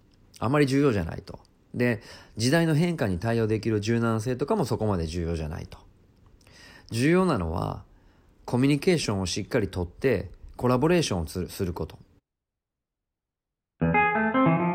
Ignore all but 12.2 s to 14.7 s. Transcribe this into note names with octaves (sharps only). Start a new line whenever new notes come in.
E2
G#4
A3
C4
E3
F3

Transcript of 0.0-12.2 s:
あまり重要じゃないと。で、時代の変化に対応できる柔軟性とかもそこまで重要じゃないと。重要なのは、コミュニケーションをしっかりとって、コラボレーションをすること。